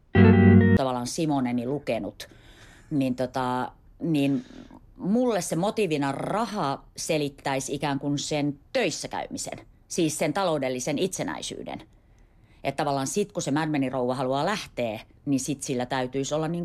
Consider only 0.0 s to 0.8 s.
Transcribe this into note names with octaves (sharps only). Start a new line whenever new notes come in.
G2 F#3 A#3 G4
A4
G4
A#4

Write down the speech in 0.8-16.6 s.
tavallaan Simoneni lukenut, niin, tota, niin mulle se motiivina raha selittäisi ikään kuin sen töissä käymisen– siis sen taloudellisen itsenäisyyden. Että tavallaan sit, kun se Mad rouva haluaa lähteä, niin sit sillä täytyisi olla niin